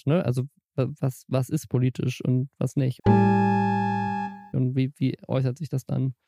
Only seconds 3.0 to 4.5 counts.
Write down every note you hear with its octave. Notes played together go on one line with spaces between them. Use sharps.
A2 G3 G#5 A5